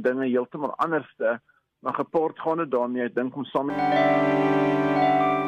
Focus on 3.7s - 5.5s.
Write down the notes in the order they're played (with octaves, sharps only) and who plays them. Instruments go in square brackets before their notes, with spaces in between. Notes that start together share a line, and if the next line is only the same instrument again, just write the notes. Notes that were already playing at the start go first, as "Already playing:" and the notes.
Already playing: [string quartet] D3 G3 C#4 G4
[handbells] F#5
D5
E5
F#5
E5
D6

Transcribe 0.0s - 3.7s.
dinge heeltemal anderste. Maar gepaard gaan dit daarmee, ek dink om saam